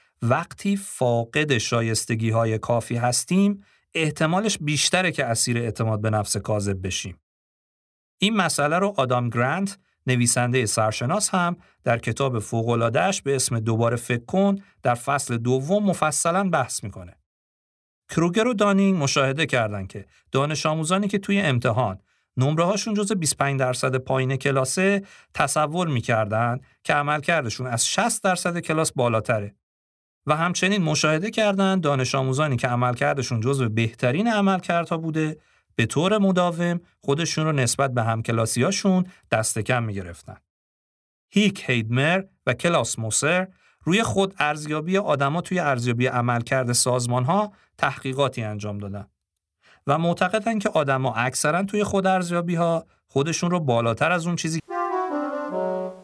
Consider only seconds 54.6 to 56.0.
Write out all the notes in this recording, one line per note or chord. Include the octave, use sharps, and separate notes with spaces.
F4 G4
E4 F#4
C4 D4
C#4
C4 D4
F#3 G#3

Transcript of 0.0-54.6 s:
وقتی فاقد شایستگی های کافی هستیم، احتمالش بیشتره که اسیر اعتماد به نفس کاذب بشیم. این مسئله رو آدام گرانت نویسنده سرشناس هم در کتاب فوق‌العاده‌اش به اسم دوباره فکر کن در فصل دوم مفصلا بحث می‌کنه. کروگر و دانینگ مشاهده کردند که دانش آموزانی که توی امتحان نمره هاشون جز 25 درصد پایین کلاسه تصور می‌کردن که عملکردشون از 60 درصد کلاس بالاتره. و همچنین مشاهده کردند دانش آموزانی که عملکردشون جزو بهترین عملکردها بوده به طور مداوم خودشون رو نسبت به همکلاسیاشون دست کم می گرفتن. هیک هیدمر و کلاس موسر روی خود ارزیابی آدما توی ارزیابی عملکرد سازمان ها تحقیقاتی انجام دادن و معتقدن که آدما اکثرا توی خود ارزیابی ها خودشون رو بالاتر از اون چیزی